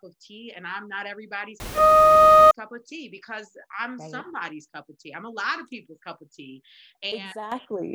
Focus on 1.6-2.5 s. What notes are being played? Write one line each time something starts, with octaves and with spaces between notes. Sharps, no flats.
D#5